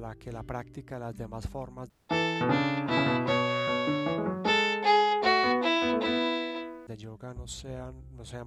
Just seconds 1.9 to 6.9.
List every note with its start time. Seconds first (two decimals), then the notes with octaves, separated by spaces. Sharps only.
2.10 E3 A4
2.41 B2
2.49 C#3 D4
2.88 B2 E4
2.97 C#3
3.06 B2
3.28 B2 C#5
3.67 B2
3.87 D3
4.06 E3
4.18 G#3
4.26 F#3
4.45 G#3 A4
4.84 G#4
5.23 A3 F#4
5.43 B3
5.63 E4
5.82 B3
5.93 A3
6.02 B3 E4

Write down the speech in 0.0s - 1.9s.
la que la práctica de las demás formas